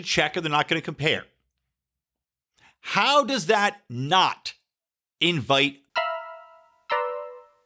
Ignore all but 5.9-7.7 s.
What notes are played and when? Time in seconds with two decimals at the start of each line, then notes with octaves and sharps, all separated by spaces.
5.96 E5 F5 A#5 B5 E6 F6
6.90 B4 D5 A#5 C6 E6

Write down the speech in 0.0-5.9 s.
check and they're not going to compare. How does that not invite